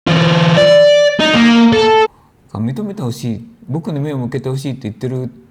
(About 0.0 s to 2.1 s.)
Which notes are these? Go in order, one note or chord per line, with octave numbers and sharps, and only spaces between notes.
E3 F4
D5
D#4
A#3
A4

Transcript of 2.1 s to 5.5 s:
認めてほしい僕に目を向けてほしいって言ってるっ